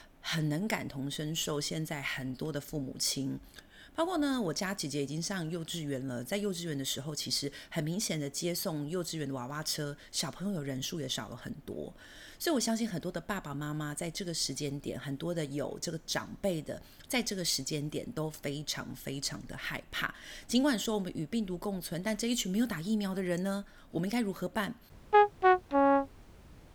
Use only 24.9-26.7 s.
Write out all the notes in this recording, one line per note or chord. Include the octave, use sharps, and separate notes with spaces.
G#4
F#4
C#4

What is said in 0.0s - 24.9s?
很能感同身受。现在很多的父母亲。包括呢，我家姐姐已经上幼稚园了，在幼稚园的时候，其实很明显的接送幼稚园的娃娃车，小朋友人数也少了很多。所以我相信很多的爸爸妈妈在这个时间点，很多的有这个长辈的，在这个时间点都非常非常的害怕。尽管说我们与病毒共存，但这一群没有打疫苗的人呢，我们应该如何办？